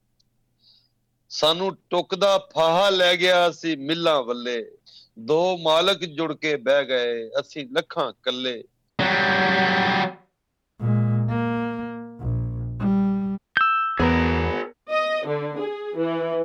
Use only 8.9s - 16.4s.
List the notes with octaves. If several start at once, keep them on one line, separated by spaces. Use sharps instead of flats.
F#3 G3
A#2 G#3
A#3
A#1
G3
E6 G6
E2 B3 G#4 A#4
D#5
D3
G#4
E3